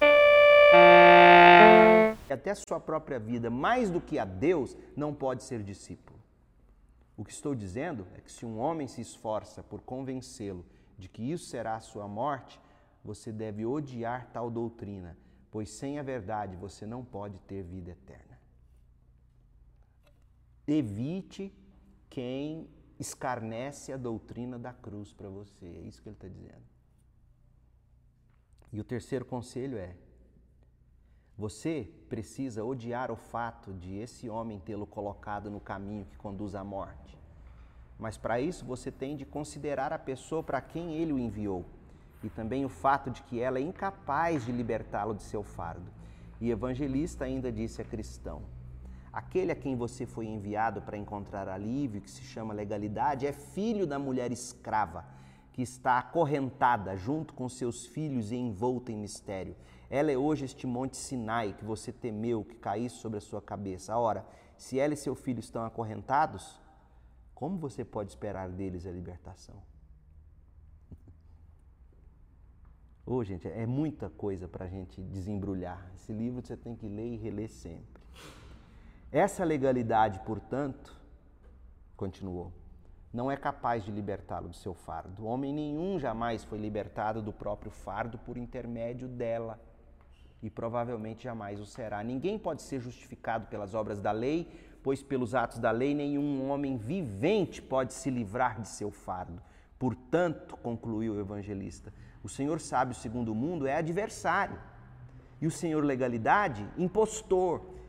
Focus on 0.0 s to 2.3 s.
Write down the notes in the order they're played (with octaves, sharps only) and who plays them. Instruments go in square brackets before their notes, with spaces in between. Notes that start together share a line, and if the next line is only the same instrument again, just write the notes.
[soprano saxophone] D5
[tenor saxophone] F3
[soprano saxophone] A3